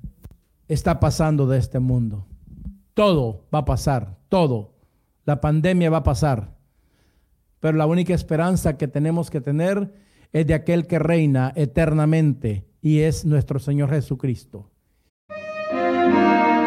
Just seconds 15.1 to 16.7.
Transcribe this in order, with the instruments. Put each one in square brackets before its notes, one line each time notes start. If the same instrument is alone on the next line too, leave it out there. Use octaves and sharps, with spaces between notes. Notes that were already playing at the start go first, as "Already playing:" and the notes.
[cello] D#5
C4 F4
A#3 D#4